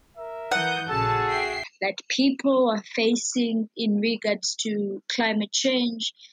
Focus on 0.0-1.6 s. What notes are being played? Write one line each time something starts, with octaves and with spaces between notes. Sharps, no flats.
A#4 E5
E3 F#5 D#6 G6
A#1 C#3 F#4 G#4 A4 A5
E5 G5 C7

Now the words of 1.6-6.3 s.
that people are facing in regards to climate change